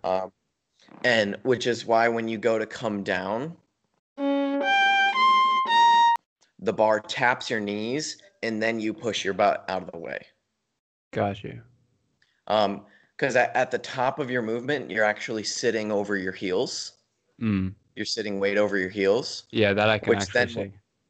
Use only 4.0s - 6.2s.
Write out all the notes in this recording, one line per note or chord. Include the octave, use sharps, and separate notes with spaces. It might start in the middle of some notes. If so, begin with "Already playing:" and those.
C#4
G5
C6
A#5